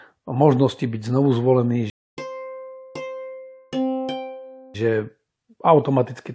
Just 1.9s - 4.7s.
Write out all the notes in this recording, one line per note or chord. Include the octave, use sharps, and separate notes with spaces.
C5
C5
C4
G5